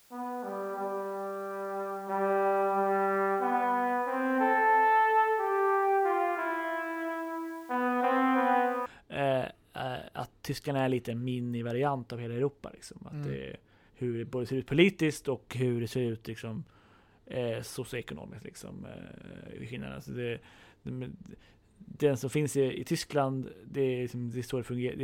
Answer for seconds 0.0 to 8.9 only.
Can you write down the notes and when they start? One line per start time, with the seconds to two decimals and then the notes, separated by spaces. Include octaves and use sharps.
0.12 B3
0.43 G3
0.77 G3
2.09 G3
2.75 G3
3.41 B3
4.07 C4
4.40 A4
5.39 G4
6.05 F4
6.37 E4
7.70 B3
8.03 C4
8.37 B3